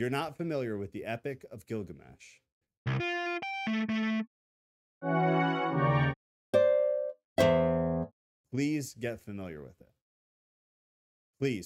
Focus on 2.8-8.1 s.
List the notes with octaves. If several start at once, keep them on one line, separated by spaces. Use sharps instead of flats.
C2
F4
G5
A3
A3
E3 C#4 F#4 F#5
D#2 C#3 D5 G5 A#5 C#6
C5 D5
E2 C#3 C5 E5